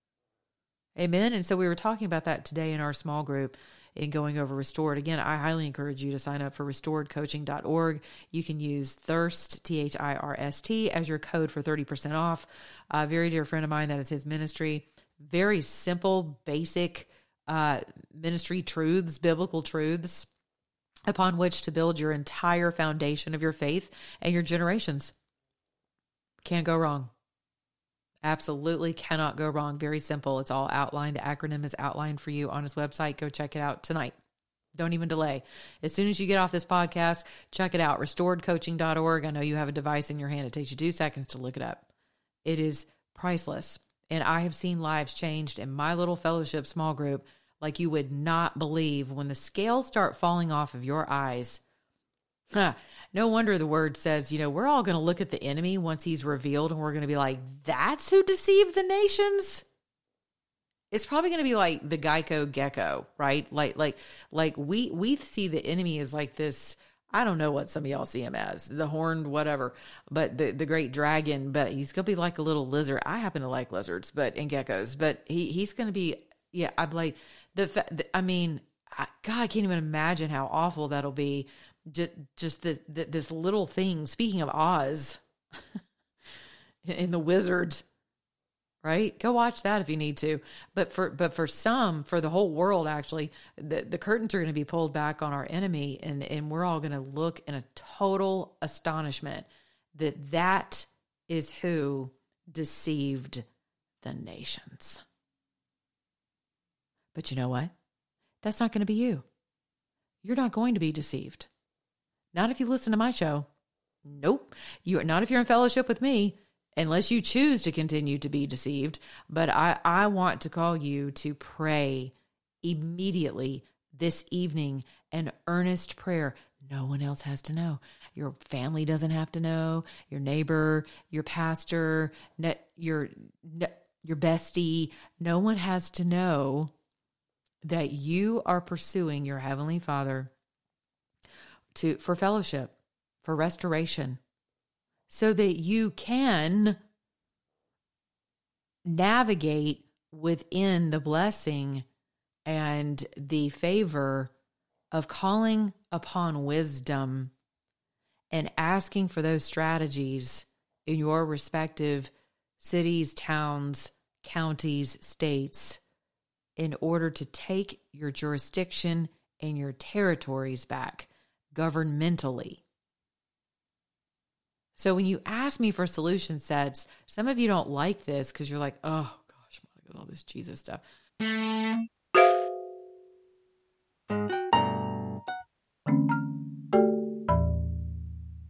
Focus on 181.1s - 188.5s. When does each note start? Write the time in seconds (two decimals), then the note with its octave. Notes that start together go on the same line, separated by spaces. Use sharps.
181.21 A3
182.15 F#4 G#4 B4 C5 E5 F5
184.10 G#2 G#3
184.30 F#4 G5
184.53 G2 B2 A3 A#5
185.28 F#5
185.86 D3 E3 A3 C4 C#4
186.09 A#5 F6
186.73 A3 F#4 G4 A4 D5 G5
187.28 D#2 A2 E3 D5 B5